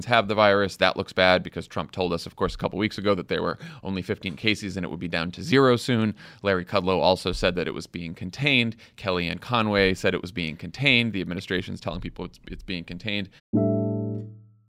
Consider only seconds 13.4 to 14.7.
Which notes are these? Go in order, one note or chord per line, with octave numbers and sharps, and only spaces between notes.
A2 G3 D4 A4 E5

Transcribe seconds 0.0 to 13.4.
have the virus, that looks bad because Trump told us, of course, a couple weeks ago that there were only 15 cases and it would be down to zero soon. Larry Kudlow also said that it was being contained. Kellyanne Conway said it was being contained. The administration's telling people it's, it's being contained.